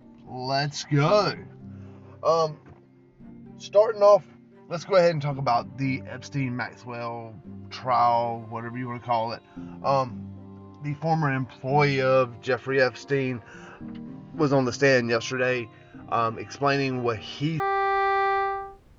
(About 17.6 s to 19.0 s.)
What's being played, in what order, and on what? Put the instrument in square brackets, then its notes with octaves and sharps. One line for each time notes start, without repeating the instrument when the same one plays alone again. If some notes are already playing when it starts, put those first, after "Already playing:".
Already playing: [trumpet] G4